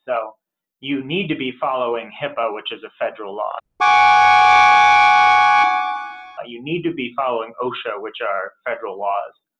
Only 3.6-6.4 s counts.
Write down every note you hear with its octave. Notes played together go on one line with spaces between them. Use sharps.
F#5 G#5 C#6 D6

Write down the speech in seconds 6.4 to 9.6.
You need to be following OSHA, which are federal laws.